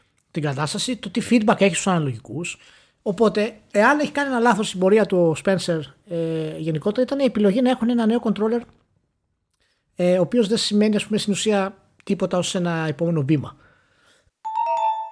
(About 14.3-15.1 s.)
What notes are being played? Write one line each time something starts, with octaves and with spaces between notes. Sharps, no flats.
A5
A#5
E5
A5